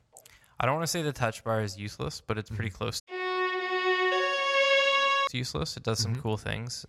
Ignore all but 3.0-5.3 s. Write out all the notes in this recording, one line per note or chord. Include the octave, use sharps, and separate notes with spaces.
F#4
F#4
C#5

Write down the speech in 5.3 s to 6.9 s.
to useless. It does some cool things.